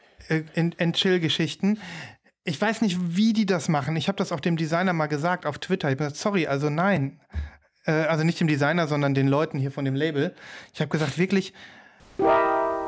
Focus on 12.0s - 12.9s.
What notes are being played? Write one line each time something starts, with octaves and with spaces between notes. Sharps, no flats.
E4 G4 A#4 D#5 E5